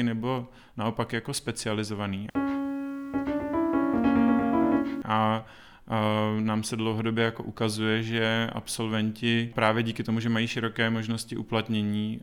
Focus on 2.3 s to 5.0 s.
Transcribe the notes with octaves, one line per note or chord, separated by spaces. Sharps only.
C#4
C#4
D4
D4
E4
C#4
A#3
C#4
A#3
C#4
A#3
E4
D4
C#4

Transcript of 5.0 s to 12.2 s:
A nám se dlouhodobě jako ukazuje, že absolventi právě díky tomu, že mají široké možnosti uplatnění